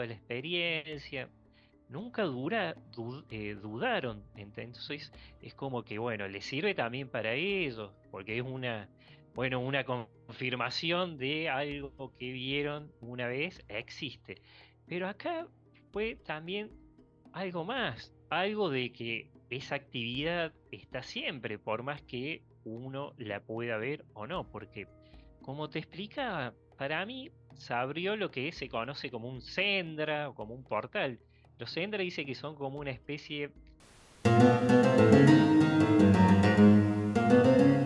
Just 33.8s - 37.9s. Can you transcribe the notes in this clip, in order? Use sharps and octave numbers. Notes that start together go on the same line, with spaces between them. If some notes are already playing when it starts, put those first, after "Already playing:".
A#2 A#3
B2 B3
B2 B3
C3 C4
A2 A3
C#3 C#4
D#3 D#4
D#3 D#4
A2 A3
G2 G3
F#2 F#3
G2 G3
G#2 G#3
G#2 G#3
A#2 A#3
B2 B3
C3 C4
C#3 C#4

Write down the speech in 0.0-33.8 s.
la experiencia, nunca dura, eh, dudaron, entonces es como que, bueno, le sirve también para ellos, porque es una, bueno, una confirmación de algo que vieron una vez, existe. Pero acá fue también algo más, algo de que esa actividad está siempre, por más que uno la pueda ver o no, porque como te explicaba, para mí se abrió lo que se conoce como un sendra o como un portal. Los sendra dice que son como una especie